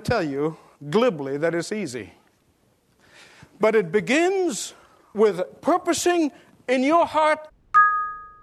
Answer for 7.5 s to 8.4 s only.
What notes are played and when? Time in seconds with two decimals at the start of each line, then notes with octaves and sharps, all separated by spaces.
7.74 D#6 G#6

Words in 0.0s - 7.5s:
tell you glibly that it's easy. But it begins with purposing in your heart